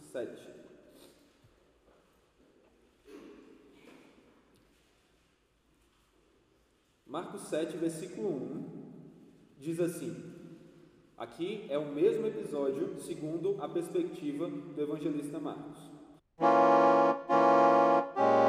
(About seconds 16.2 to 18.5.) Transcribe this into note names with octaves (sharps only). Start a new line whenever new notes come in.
E3 A#3 C#4 F4
E3 A#3 C#4 F4
A#2 G#3 C#4 G4